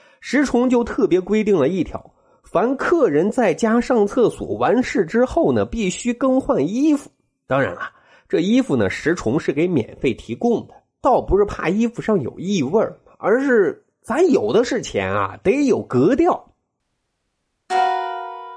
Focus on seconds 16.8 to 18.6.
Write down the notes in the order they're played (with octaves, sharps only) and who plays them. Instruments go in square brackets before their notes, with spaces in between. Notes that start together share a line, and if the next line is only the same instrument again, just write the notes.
[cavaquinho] F#4 A#4 B4 F5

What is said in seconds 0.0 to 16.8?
石崇就特别规定了一条：凡客人在家上厕所完事之后呢，必须更换衣服。当然了，这衣服呢，石崇是给免费提供的。倒不是怕衣服上有异味而是咱有的是钱啊，得有格调。